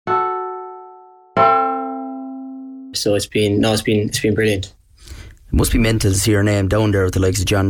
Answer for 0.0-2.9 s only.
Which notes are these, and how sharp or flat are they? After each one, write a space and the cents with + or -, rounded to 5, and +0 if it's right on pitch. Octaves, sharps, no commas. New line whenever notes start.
F#4 +0 A4 +0
C4 +20 E4 +45 A4 +45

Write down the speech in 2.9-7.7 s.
So it's been no, it's been it's been brilliant. It must be mental to see your name down there with the likes of John